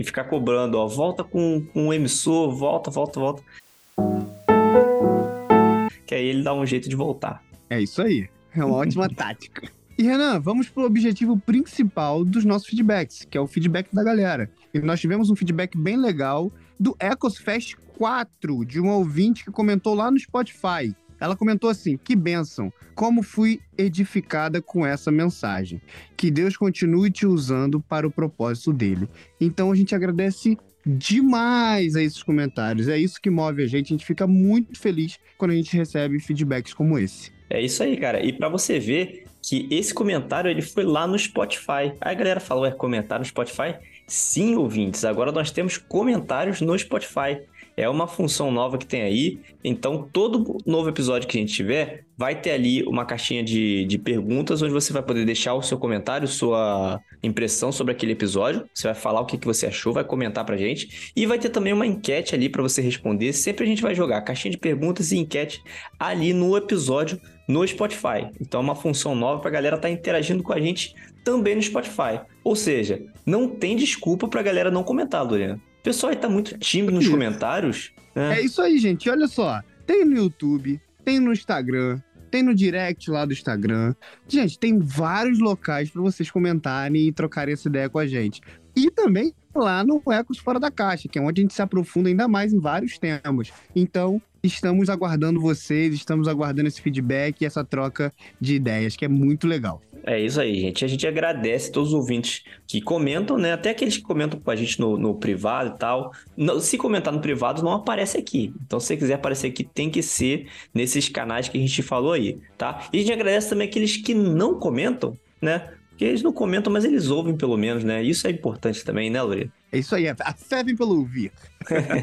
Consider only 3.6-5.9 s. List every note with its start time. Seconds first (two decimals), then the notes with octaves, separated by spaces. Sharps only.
3.98 G#2 F#3
4.48 G#2 F#3 A3 A4
4.74 B3 B4
5.00 A2 F#3
5.50 A2 F#3 A3 A4